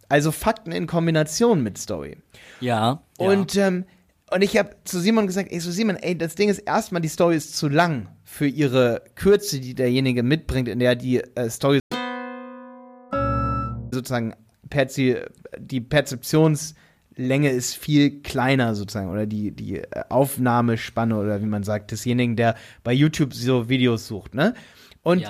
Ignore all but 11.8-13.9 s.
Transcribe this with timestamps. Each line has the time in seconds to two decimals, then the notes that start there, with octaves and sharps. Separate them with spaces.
11.91 B3 C5
13.13 C2 A#2 C#4 E6